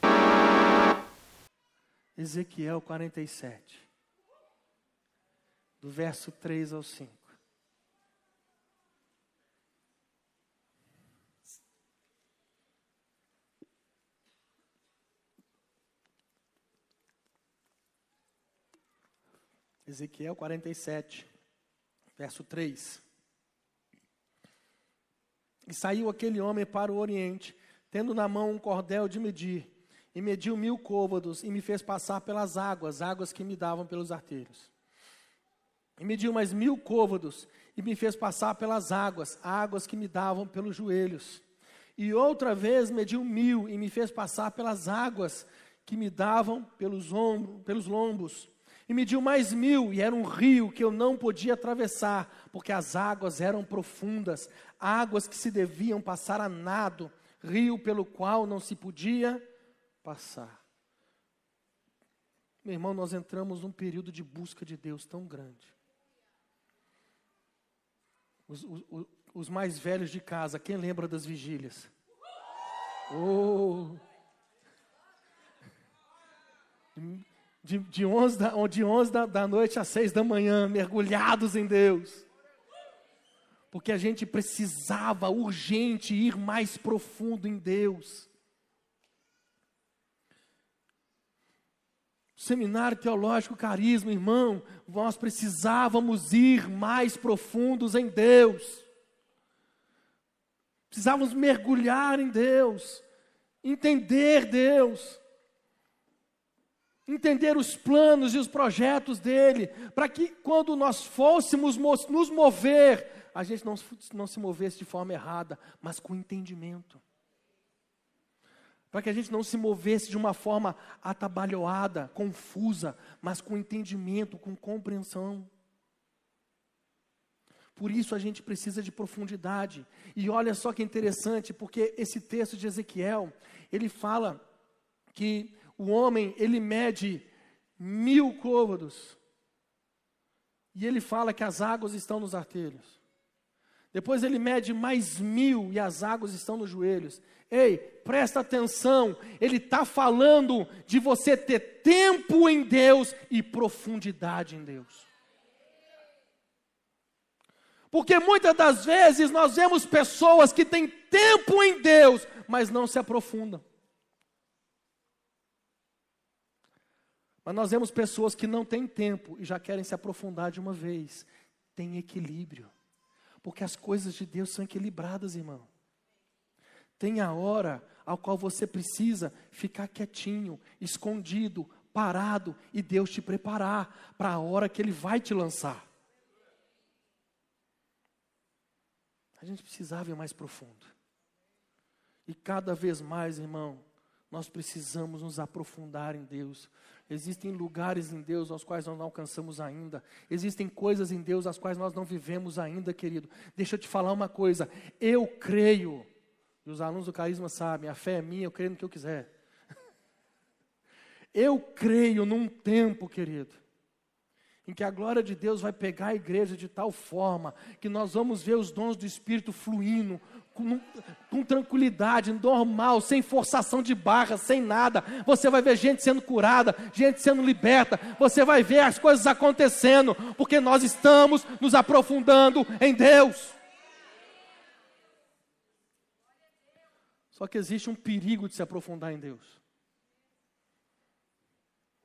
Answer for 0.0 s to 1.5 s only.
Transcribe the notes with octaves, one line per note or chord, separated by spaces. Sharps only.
G3 G#3 A#3 C#4 D4 E4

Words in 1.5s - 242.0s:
Ezequiel 47, do verso 3 ao 5. Ezequiel 47, verso 3. E saiu aquele homem para o oriente, tendo na mão um cordel de medir, e mediu mil côvados, e me fez passar pelas águas, águas que me davam pelos arteiros. E mediu mais mil côvados, e me fez passar pelas águas, águas que me davam pelos joelhos. E outra vez mediu mil, e me fez passar pelas águas que me davam pelos, ombros, pelos lombos. E mediu mais mil, e era um rio que eu não podia atravessar, porque as águas eram profundas, águas que se deviam passar a nado, rio pelo qual não se podia passar. Meu irmão, nós entramos num período de busca de Deus tão grande. Os, os, os mais velhos de casa, quem lembra das vigílias? Oh! De, de 11, da, de 11 da, da noite às 6 da manhã, mergulhados em Deus. Porque a gente precisava urgente ir mais profundo em Deus. Seminário Teológico Carisma, irmão, nós precisávamos ir mais profundos em Deus. Precisávamos mergulhar em Deus, entender Deus. Entender os planos e os projetos dele, para que quando nós fôssemos nos mover, a gente não, não se movesse de forma errada, mas com entendimento. Para que a gente não se movesse de uma forma atabalhoada, confusa, mas com entendimento, com compreensão. Por isso a gente precisa de profundidade. E olha só que interessante, porque esse texto de Ezequiel, ele fala que o homem, ele mede mil côvados. E ele fala que as águas estão nos artelhos. Depois ele mede mais mil e as águas estão nos joelhos. Ei, presta atenção, ele está falando de você ter tempo em Deus e profundidade em Deus. Porque muitas das vezes nós vemos pessoas que têm tempo em Deus, mas não se aprofundam. Mas nós vemos pessoas que não têm tempo e já querem se aprofundar de uma vez. Tem equilíbrio. Porque as coisas de Deus são equilibradas, irmão. Tem a hora ao qual você precisa ficar quietinho, escondido, parado e Deus te preparar para a hora que Ele vai te lançar. A gente precisava ir mais profundo. E cada vez mais, irmão, nós precisamos nos aprofundar em Deus. Existem lugares em Deus aos quais nós não alcançamos ainda. Existem coisas em Deus às quais nós não vivemos ainda, querido. Deixa eu te falar uma coisa. Eu creio, e os alunos do carisma sabem, a fé é minha, eu creio no que eu quiser. Eu creio num tempo, querido, em que a glória de Deus vai pegar a igreja de tal forma que nós vamos ver os dons do Espírito fluindo com, com, tranquilidade, normal, sem forçação de barra, sem nada. Você vai ver gente sendo curada, gente sendo liberta, você vai ver as coisas acontecendo, porque nós estamos nos aprofundando em Deus. Só que existe um perigo de se aprofundar em Deus.